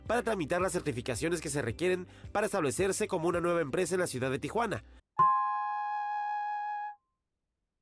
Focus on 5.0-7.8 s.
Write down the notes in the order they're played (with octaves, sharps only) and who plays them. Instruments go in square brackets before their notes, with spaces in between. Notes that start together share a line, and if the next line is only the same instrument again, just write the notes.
[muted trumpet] G#5 [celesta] C6